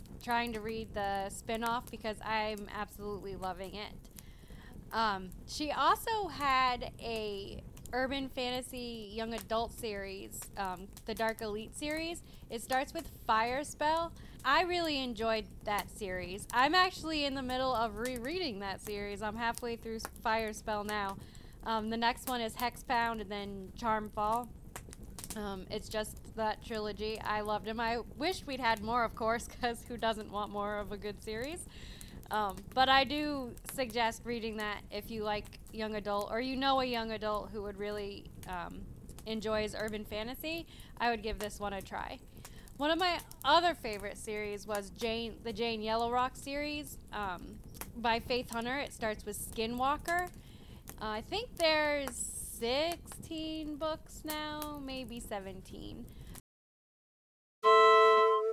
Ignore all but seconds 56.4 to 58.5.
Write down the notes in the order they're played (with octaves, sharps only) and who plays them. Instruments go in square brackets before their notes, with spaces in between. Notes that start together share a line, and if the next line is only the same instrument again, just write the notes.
[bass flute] A4 [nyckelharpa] E5 [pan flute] C6